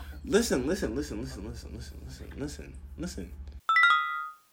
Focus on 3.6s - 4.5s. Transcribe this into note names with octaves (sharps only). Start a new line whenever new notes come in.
E6
B6
F6
D#6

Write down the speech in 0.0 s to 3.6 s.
listen, listen, listen, listen, listen, listen, listen, listen, listen,